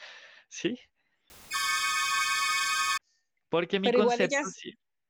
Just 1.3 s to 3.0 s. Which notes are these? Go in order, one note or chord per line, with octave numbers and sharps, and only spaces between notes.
C#6 D#6 G6 A6 C#7 D#7